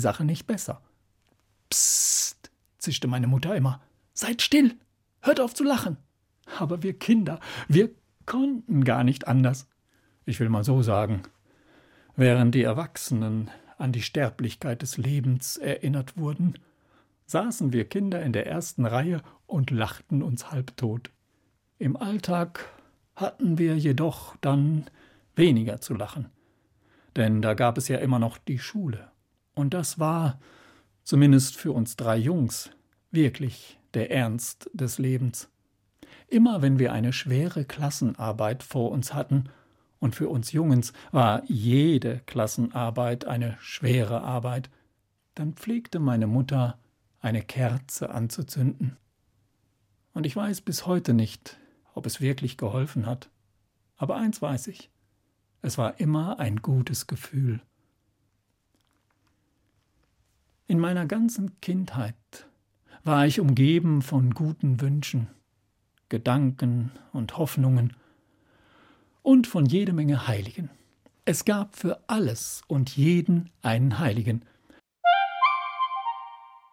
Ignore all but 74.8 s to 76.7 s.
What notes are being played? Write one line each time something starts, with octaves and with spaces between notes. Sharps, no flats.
F5
G5
C6
D6
C6
G5
A#5